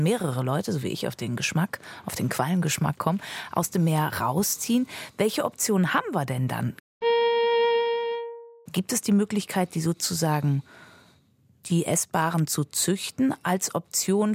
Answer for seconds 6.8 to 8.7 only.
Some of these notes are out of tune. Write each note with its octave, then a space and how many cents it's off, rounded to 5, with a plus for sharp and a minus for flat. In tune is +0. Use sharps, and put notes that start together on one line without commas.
A#4 +5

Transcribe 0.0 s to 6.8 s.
mehrere Leute, so wie ich, auf den Geschmack, auf den Quallengeschmack kommen, aus dem Meer rausziehen. Welche Optionen haben wir denn dann?